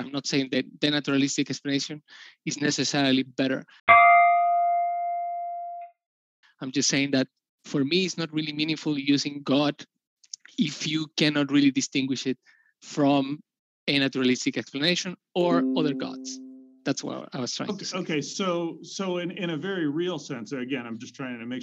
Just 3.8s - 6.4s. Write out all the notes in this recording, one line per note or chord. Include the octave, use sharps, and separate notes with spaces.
F5 D6 D#6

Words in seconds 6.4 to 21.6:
I'm just saying that for me it's not really meaningful using God if you cannot really distinguish it from a naturalistic explanation or other gods that's what I was trying okay, to say. Okay, so so in, in a very real sense, again, I'm just trying to make